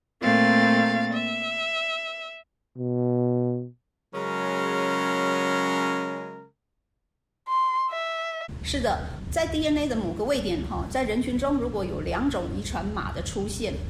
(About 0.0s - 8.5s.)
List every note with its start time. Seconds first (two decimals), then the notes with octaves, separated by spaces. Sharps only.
0.23 A#2 A3 A#3 C4 F5 A6
1.13 E5
2.78 B2
4.13 C#3 F#3 G#3 C#4 A#4
7.48 C6
7.91 E5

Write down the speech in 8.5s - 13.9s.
是的，在 DNA 的某个位点，哈，在人群中如果有两种遗传码的出现，